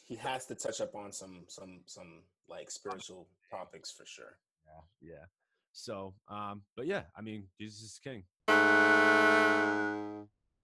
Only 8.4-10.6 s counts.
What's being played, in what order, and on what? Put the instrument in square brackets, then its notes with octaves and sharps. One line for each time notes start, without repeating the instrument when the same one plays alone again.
[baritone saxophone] G#2 [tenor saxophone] A3 [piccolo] F#6